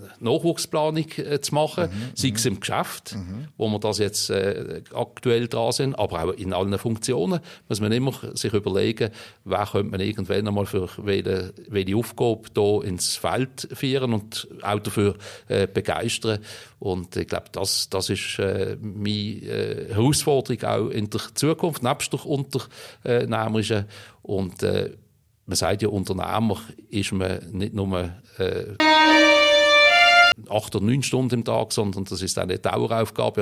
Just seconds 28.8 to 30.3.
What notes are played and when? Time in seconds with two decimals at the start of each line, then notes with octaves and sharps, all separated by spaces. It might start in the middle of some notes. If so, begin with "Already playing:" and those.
Already playing: D#4
29.11 D5
29.92 F5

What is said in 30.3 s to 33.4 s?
acht oder neun Stunden im Tag, sondern das ist eine Daueraufgabe.